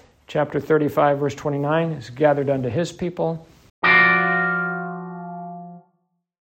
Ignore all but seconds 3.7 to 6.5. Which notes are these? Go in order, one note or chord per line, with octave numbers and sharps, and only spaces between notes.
F3 F4 F#4 D5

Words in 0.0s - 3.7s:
chapter 35, verse 29, is gathered unto his people.